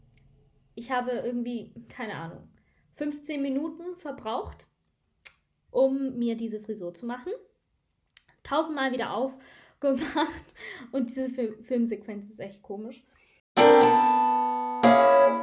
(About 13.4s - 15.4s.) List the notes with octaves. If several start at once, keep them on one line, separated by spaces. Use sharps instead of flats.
B3 C4 D4 G4 A4 A#4
B3 A5
A#3 C#4 E4 G#4 C#5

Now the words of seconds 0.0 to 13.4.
ich habe irgendwie, keine Ahnung, 15 Minuten verbraucht, um mir diese Frisur zu machen. Tausendmal wieder aufgemacht und diese Filmsequenz ist echt komisch.